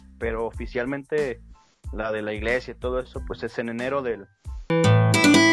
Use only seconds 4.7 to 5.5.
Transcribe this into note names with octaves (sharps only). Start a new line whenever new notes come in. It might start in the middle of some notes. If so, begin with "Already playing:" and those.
Already playing: E3
A2
A2 E4
D4
E4